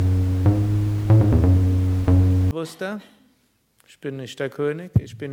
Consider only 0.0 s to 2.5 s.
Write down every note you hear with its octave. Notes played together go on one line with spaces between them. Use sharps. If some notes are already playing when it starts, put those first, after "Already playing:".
Already playing: F#2
G#2
A2
G#2
E2
F#2
F#2